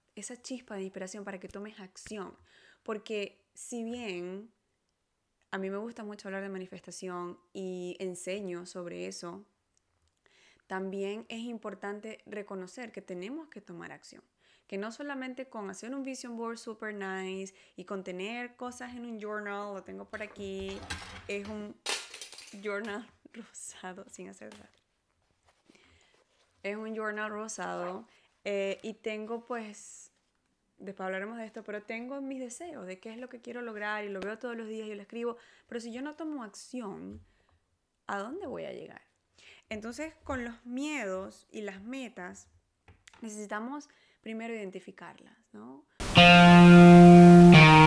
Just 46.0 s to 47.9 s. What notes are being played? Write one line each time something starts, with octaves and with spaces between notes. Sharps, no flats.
F3
D#3